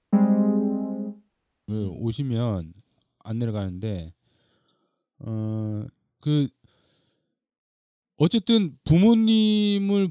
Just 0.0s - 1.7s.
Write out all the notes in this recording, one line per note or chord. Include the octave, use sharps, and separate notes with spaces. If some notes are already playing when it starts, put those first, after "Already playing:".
G3 G#3 C4